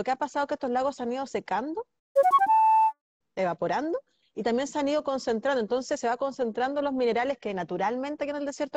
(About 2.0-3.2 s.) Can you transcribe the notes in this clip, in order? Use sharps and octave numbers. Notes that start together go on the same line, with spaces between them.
C#5
F#5
C#6
G5
A5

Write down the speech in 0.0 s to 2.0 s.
que ha pasado es que estos lagos han ido secando,